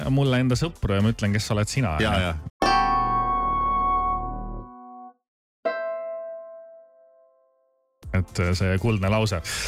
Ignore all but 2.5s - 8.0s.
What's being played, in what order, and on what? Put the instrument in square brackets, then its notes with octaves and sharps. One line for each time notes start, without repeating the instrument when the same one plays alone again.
[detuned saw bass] D#1 [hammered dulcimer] B3 F#4 [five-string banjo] G4 A4 [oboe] C#6
[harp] C5 E5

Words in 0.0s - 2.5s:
mulle enda sõpru ja ma ütlen, kes sa oled sina. Ja, ja.